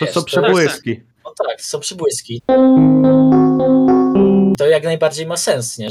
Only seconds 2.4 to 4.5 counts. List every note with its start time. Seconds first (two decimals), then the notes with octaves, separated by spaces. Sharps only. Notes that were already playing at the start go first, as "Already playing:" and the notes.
2.49 C4
2.77 D#3
3.04 C4
3.32 F#4
3.60 C4
3.88 F#4
4.15 G3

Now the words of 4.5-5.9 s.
To jak najbardziej ma sens, nie?